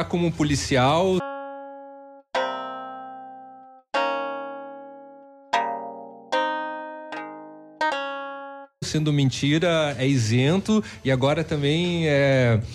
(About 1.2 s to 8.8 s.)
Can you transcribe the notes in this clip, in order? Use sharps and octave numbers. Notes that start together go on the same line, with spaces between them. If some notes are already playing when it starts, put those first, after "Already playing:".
Already playing: C#4
C3 G3 A#3 C4
D#3 A#3 C#4
C#3 G3 A#3
C4 D#4
D#3 G#3
D#4
C#4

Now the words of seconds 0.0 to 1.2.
como um policial,